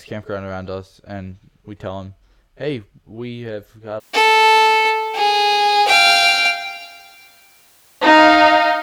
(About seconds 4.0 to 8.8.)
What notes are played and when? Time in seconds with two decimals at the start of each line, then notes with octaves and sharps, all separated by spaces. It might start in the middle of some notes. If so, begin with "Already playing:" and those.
4.14 A4
5.15 G#4
5.87 F5 G5
8.04 D#4 F5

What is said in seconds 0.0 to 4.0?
campground around us," and we tell them, "Hey, we have got